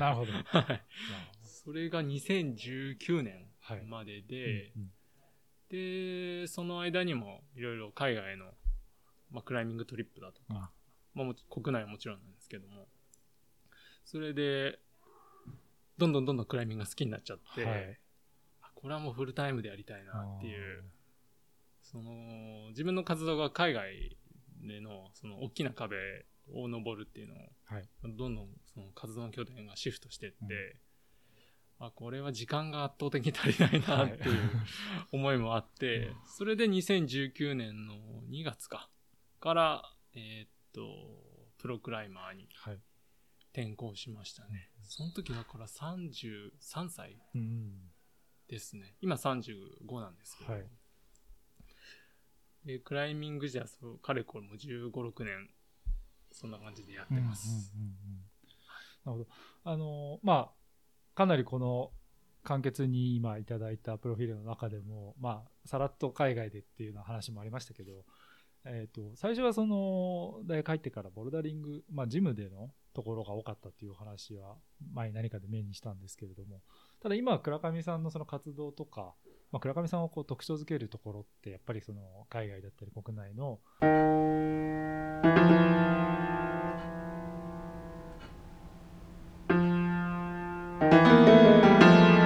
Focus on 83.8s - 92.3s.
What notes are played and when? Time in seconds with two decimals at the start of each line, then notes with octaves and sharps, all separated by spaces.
83.82 D#3
85.23 E3
85.36 F3
85.49 E3
89.50 F3
90.81 D#3
90.91 E3
91.05 B3
91.10 A#3
91.27 A3
91.45 G#3
91.63 G3
91.81 F3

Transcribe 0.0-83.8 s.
なるほど。はい。それが2019年はい。までで、うんで、その間にもいろいろ海外の、まあ、クライミングトリップだとか、うんまあ国内はもちろんなんですけども、それで、どんどんどんどんクライミングが好きになっちゃって、はい。あこれはもうフルタイムでやりたいなっていう、その、自分の活動が海外での、その、大きな壁を登るっていうのを、はい。どんどんその活動の拠点がシフトしてって、あ、これは時間が圧倒的に足りないなっていう 思いもあって、それで2019年の 2月か、から、えーっと、プロクライマーにはい。転校しましたね。その時だから33歳うん。ですね。今35なんですけど。はい で、クライミングじゃ、そう、かれこれも15、6年、そんな感じでやってます。うんうんうんうんなるほど。あの、まあ、かなりこの簡潔に今いただいたプロフィールの中でも、まあ、さらっと海外でっていうような話もありましたけど、えっ、と、最初はその、大学入ってからボルダリング、まあ、ジムでのところが多かったっていうお話は、前に何かで目にしたんですけれども、ただ今は倉上さんのその活動とか、まあ、倉上さんをこう特徴づけるところって、やっぱりその海外だったり国内の、